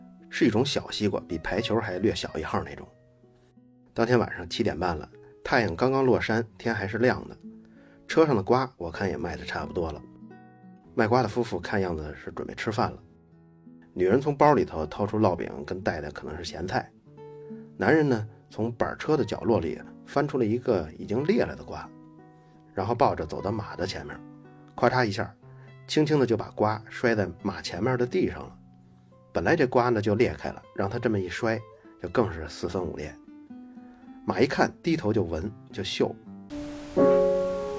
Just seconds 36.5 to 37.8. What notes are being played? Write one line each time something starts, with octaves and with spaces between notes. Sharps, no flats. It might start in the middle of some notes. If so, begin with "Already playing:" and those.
Already playing: D4
F#3 C#4 G#4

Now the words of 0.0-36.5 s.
是一种小西瓜，比排球还略小一号那种。当天晚上七点半了，太阳刚刚落山，天还是亮的。车上的瓜我看也卖的差不多了，卖瓜的夫妇看样子是准备吃饭了。女人从包里头掏出烙饼跟带的可能是咸菜，男人呢从板车的角落里翻出了一个已经裂了的瓜，然后抱着走到马的前面，咔嚓一下，轻轻的就把瓜摔在马前面的地上了。本来这瓜呢就裂开了，让他这么一摔，就更是四分五裂。马一看，低头就闻就嗅，